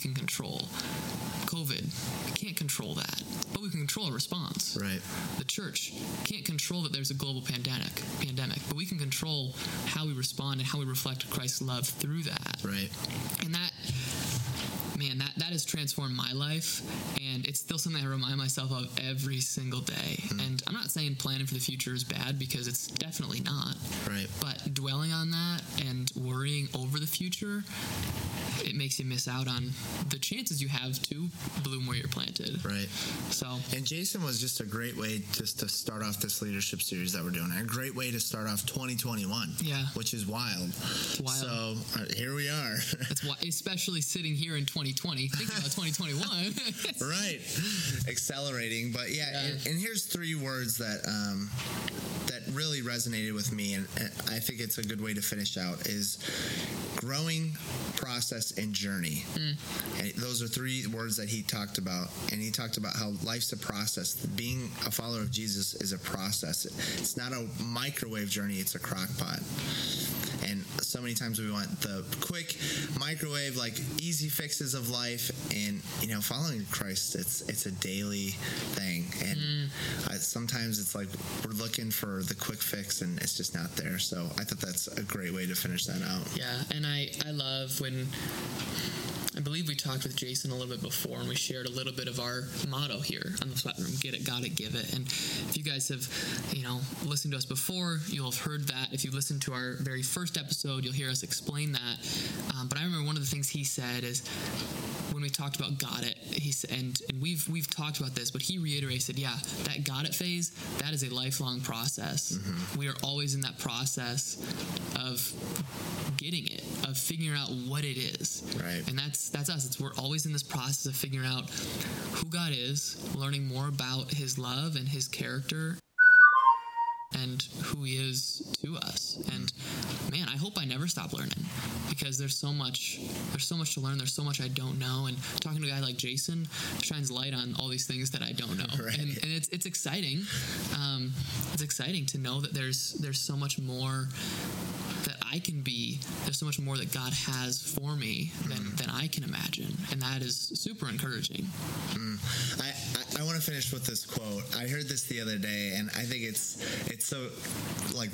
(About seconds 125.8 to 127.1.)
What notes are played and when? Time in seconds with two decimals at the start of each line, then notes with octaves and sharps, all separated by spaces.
125.99 F#6
126.11 F#6
126.22 D6
126.33 C6
126.45 A#5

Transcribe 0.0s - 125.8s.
can control. COVID, we can't control that, but we can control a response. Right. The church can't control that there's a global pandemic, pandemic, but we can control how we respond and how we reflect Christ's love through that. Right. And that man, that, that has transformed my life. And it's still something I remind myself of every single day. Mm. And I'm not saying planning for the future is bad because it's definitely not. Right. But dwelling on that and worrying over the future it makes you miss out on the chances you have to bloom where you're planted. Right. So, and Jason was just a great way just to start off this leadership series that we're doing. A great way to start off 2021. Yeah. Which is wild. It's wild. So uh, here we are. That's why, especially sitting here in 2020, thinking about 2021. right. Accelerating, but yeah. yeah. And, and, here's three words that um, that really resonated with me, and, and I think it's a good way to finish out is growing process and journey. Mm. And those are three words that he talked about. And he talked about how life's a process. Being a follower of Jesus is a process. It's not a microwave journey, it's a crock pot. And so many times we want the quick microwave, like easy fixes of life. And, you know, following Christ, it's it's a daily thing. And mm. I, sometimes it's like we're looking for the quick fix and it's just not there. So I thought that's a great way to finish that out. Yeah. And I, I love when I believe we talked with Jason a little bit before, and we shared a little bit of our motto here on the Sweat Room: "Get it, got it, give it." And if you guys have, you know, listened to us before, you'll have heard that. If you listened to our very first episode, you'll hear us explain that. Um, but I remember one of the things he said is when we talked about got it, he said, and, and we've we've talked about this, but he reiterated, yeah, that got it phase, that is a lifelong process. Mm-hmm. We are always in that process of getting it, of figuring out what it is. Right. And that's that's us. It's we're always in this process of figuring out who God is, learning more about his love and his character